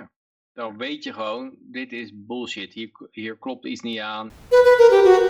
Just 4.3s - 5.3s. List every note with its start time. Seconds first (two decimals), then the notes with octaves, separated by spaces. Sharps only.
4.52 B4
4.64 B4
4.78 A#4
4.91 G4
5.05 F#4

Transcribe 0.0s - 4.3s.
Ja. Dan weet je gewoon, dit is bullshit. Hier, hier klopt iets niet aan.